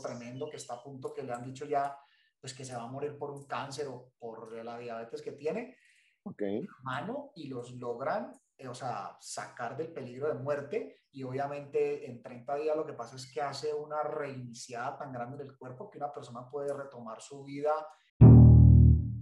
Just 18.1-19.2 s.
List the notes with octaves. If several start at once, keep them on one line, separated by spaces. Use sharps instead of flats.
D#2 A#2 G3 C#4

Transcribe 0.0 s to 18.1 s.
tremendo que está a punto, que le han dicho ya, pues que se va a morir por un cáncer o por la diabetes que tiene. Okay. Mano y los logran eh, o sea, sacar del peligro de muerte y obviamente en 30 días lo que pasa es que hace una reiniciada tan grande en el cuerpo que una persona puede retomar su vida